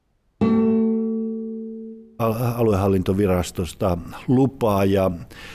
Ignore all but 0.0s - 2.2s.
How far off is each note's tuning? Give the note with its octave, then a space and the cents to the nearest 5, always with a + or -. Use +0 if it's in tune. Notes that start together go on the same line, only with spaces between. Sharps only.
A3 +25 F#4 +45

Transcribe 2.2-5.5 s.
aluehallintovirastosta lupaa ja